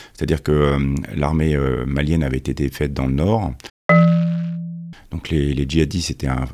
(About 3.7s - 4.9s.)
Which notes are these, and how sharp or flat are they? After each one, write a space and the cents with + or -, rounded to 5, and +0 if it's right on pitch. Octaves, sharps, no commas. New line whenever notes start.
E3 +40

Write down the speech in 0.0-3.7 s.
C'est-à-dire que l'armée malienne avait été faite dans le nord,